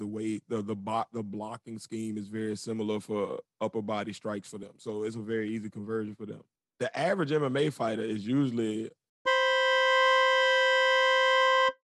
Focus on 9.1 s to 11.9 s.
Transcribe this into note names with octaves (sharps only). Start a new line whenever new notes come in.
C5 B5 C6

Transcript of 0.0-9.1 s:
The weight the the bo- the blocking scheme is very similar for upper body strikes for them. So it's a very easy conversion for them. The average MMA fighter is usually